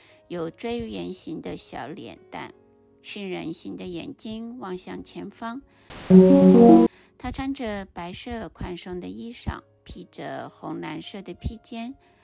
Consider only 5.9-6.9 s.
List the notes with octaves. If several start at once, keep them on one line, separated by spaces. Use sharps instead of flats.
F#3
C#4
F#3
A#3
E4